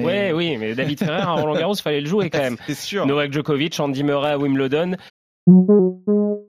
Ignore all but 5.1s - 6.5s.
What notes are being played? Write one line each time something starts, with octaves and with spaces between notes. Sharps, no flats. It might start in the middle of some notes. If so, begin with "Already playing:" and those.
F3
F#3
G#3
F#3
G#3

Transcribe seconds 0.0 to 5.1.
Ouais, oui, mais David Ferrer à Roland Garros, fallait le jouer quand même. C'est sûr. Novak Djokovic, Andy Murray à Wimbledon.